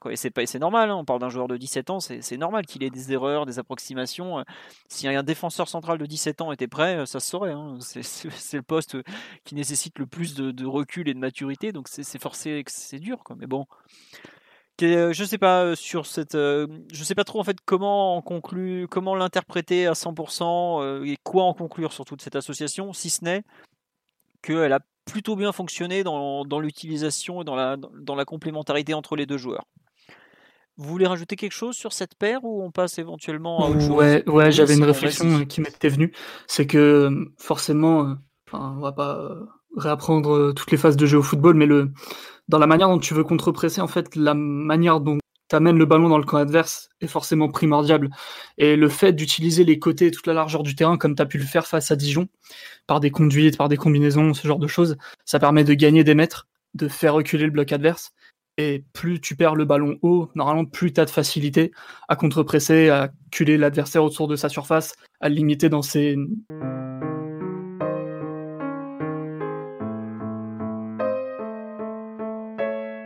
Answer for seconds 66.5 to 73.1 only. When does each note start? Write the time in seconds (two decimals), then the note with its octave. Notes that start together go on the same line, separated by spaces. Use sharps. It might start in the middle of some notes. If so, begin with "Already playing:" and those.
Already playing: D#3
66.61 C3
67.01 D#3
67.41 F#3
67.80 D#3 C5 D#5
68.21 D#3
68.60 C#4
69.00 D#3
69.40 C4 G#4 C5
69.80 A2
70.20 A2
70.60 A2
70.99 C4 C5 D#5
71.39 A3
71.79 A3
72.19 A3
72.58 A3 C#5 E5